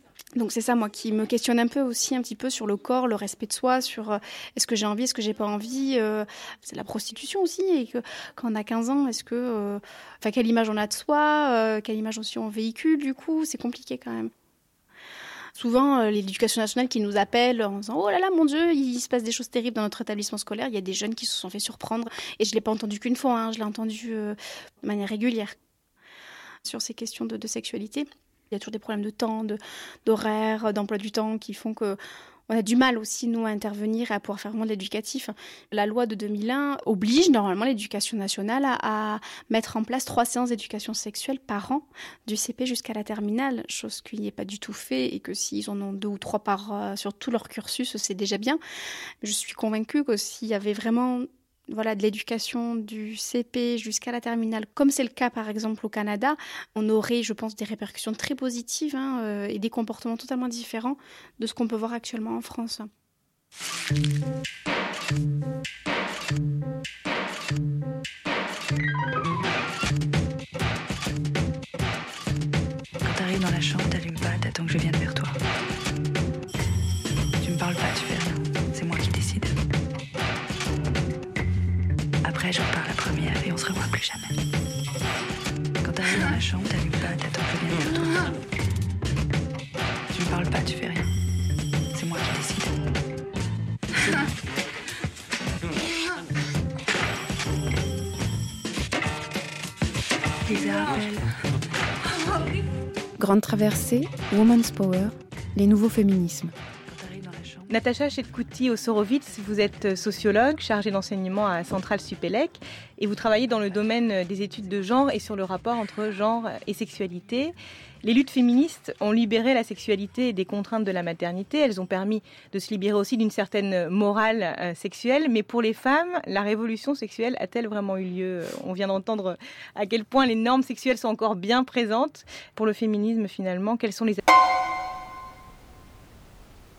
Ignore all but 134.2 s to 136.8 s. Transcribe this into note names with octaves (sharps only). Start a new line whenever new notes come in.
F#5 C6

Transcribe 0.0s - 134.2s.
Donc c'est ça moi qui me questionne un peu aussi un petit peu sur le corps, le respect de soi, sur euh, est-ce que j'ai envie, est-ce que j'ai pas envie. euh, c'est la prostitution aussi et que quand on a 15 ans, est-ce que, euh, enfin quelle image on a de soi, euh, quelle image aussi on véhicule du coup, c'est compliqué quand même. Souvent, euh, l'éducation nationale qui nous appelle en disant Oh là là, mon Dieu, il se passe des choses terribles dans notre établissement scolaire. Il y a des jeunes qui se sont fait surprendre. Et je l'ai pas entendu qu'une fois, hein, je l'ai entendu de manière régulière. Sur ces questions de sexualité, il y a toujours des problèmes de temps, d'horaire, d'emploi du temps qui font que on a du mal aussi, nous, à intervenir et à pouvoir faire vraiment de l'éducatif. La loi de 2001 oblige normalement l'éducation nationale à, à mettre en place trois séances d'éducation sexuelle par an, du CP jusqu'à la terminale, chose qui n'est pas du tout fait et que s'ils en ont deux ou trois par euh, sur tout leur cursus, c'est déjà bien. Je suis convaincue que s'il y avait vraiment voilà, de l'éducation du CP jusqu'à la terminale, comme c'est le cas par exemple au Canada, on aurait, je pense, des répercussions très positives hein, euh, et des comportements totalement différents de ce qu'on peut voir actuellement en France. Quand t'arrives dans la chambre, t'allumes pas, t'attends que je vienne vers toi. Tu me parles pas, tu fais Je repars la première et on se revoit plus jamais. Quand t'arrives dans la chambre, t'allumes pas, t'attends que vienne toi. Tu me parles pas, tu fais rien. C'est moi qui décide. Grande traversée, Woman's Power, les nouveaux féminismes. Natacha Chetkouti Osorovitz, vous êtes sociologue chargée d'enseignement à Centrale Supélec et vous travaillez dans le domaine des études de genre et sur le rapport entre genre et sexualité. Les luttes féministes ont libéré la sexualité des contraintes de la maternité. Elles ont permis de se libérer aussi d'une certaine morale euh, sexuelle. Mais pour les femmes, la révolution sexuelle a-t-elle vraiment eu lieu? On vient d'entendre à quel point les normes sexuelles sont encore bien présentes. Pour le féminisme, finalement, quels sont les